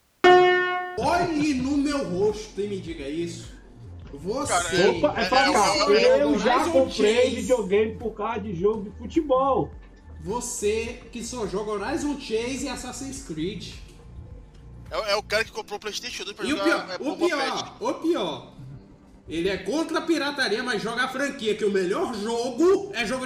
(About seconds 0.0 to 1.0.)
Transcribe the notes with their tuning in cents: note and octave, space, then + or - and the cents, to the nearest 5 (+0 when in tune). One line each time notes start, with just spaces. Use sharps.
F#4 -40